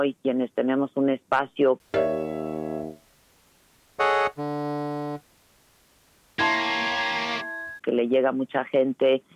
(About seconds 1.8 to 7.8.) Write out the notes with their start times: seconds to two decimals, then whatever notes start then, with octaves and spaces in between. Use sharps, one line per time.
1.94 D#2 G4 A#4 C#5 D5 E5
3.99 G#4 A4 C#5 D#5 F#5
4.38 D3
6.39 A#3 E4 G4 C#5 A5 C6 G#6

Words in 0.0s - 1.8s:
y quienes tenemos un espacio